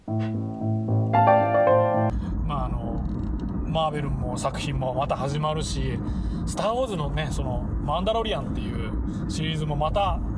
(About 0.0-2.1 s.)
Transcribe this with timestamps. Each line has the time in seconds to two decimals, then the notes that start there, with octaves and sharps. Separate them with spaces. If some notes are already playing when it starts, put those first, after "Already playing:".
0.08 A2
0.34 A1
0.61 A2
0.88 A1
1.13 A1 F5 A5
1.27 D5 G5
1.41 A2
1.54 D5
1.67 A2 C5
1.94 A2